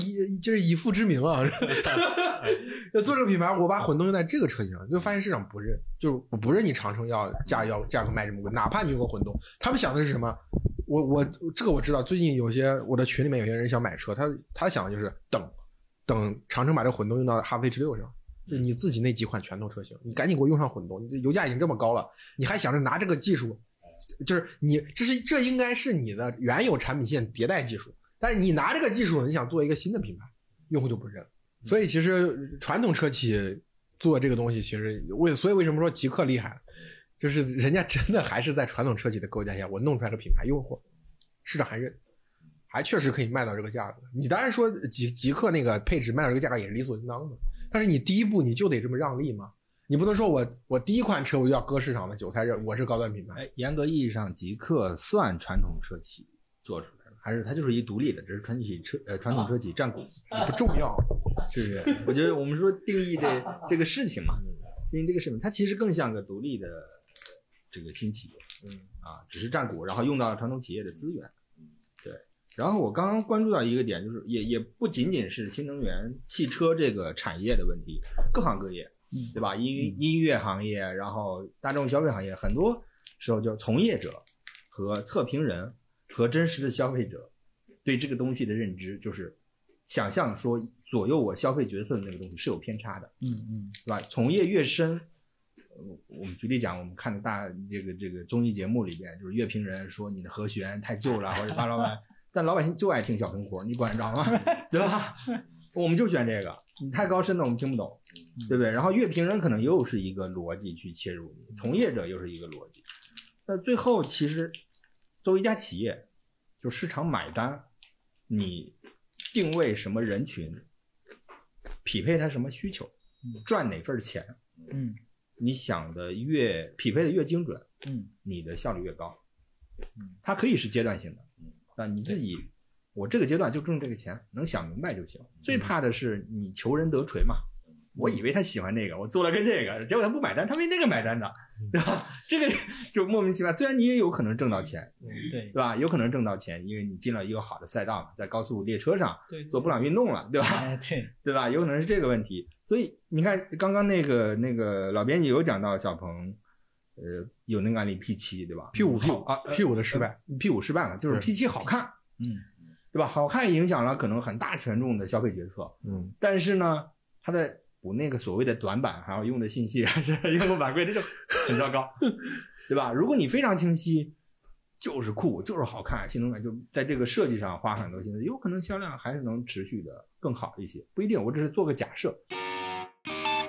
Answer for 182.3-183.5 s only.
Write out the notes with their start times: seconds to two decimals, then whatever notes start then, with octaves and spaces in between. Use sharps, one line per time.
182.31 F#4 A#4
183.07 D#4 G4
183.25 A5